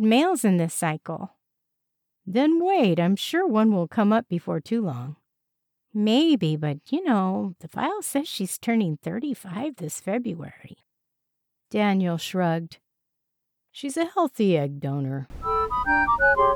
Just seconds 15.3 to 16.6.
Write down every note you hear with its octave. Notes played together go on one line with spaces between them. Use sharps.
A4 G5 B5 E6
B5 D#6
D4 G5 A#5 G6
A#5 D6
C#5 G#5 F#6
G4 G#4 C#5 C6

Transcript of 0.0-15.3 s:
males in this cycle. Then wait, I'm sure one will come up before too long. Maybe, but you know, the file says she's turning 35 this February. Daniel shrugged. She's a healthy egg donor.